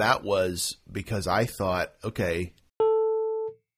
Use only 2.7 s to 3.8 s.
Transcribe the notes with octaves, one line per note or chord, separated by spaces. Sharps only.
A4